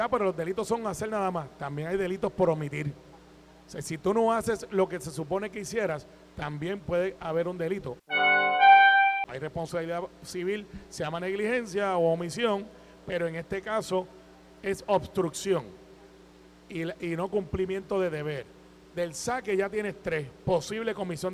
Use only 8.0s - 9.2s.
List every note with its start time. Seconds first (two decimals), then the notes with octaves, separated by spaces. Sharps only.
8.10 D3 G3 C4 F#5
8.60 G5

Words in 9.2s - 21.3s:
Hay responsabilidad civil, se llama negligencia o omisión, pero en este caso es obstrucción y, y no cumplimiento de deber. Del saque ya tienes tres, posible comisión